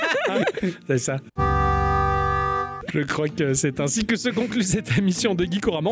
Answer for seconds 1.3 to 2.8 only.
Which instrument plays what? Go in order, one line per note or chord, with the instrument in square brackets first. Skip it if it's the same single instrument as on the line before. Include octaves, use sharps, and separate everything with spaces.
[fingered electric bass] F#1 C#2 [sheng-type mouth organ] B3 G4